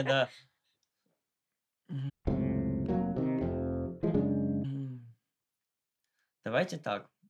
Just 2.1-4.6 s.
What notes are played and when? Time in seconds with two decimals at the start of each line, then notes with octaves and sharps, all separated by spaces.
2.27 C#2 F#2 A2 C3
2.88 F1 F#3 A#3
3.16 C3 D#3
3.41 F1 F2 C3
4.03 E3 F3 G#3
4.14 F#2 C#3 G#3 D4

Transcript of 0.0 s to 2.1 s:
да.